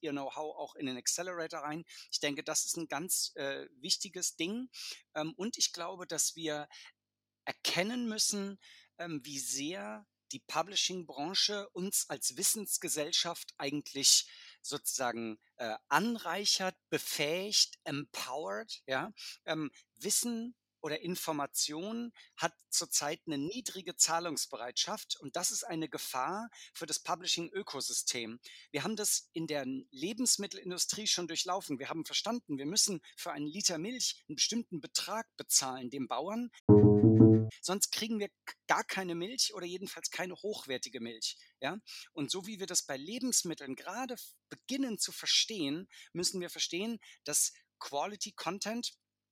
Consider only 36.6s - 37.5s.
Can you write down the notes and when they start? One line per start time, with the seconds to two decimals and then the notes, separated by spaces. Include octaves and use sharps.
36.69 G#2
36.83 G#2
37.03 A2
37.20 A2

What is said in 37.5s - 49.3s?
sonst kriegen wir gar keine Milch oder jedenfalls keine hochwertige Milch. Ja? Und so wie wir das bei Lebensmitteln gerade beginnen zu verstehen, müssen wir verstehen, dass Quality Content